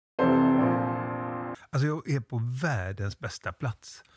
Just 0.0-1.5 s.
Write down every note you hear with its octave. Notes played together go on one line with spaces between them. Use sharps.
F1 F2 C3 E3 A4 C5
A#1 A#2 F3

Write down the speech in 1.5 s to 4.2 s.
alltså jag är på världens bästa plats.